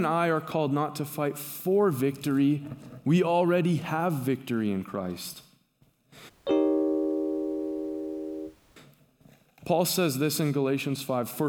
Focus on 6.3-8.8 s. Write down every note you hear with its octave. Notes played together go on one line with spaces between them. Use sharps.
D#4 G4 A#4 C#5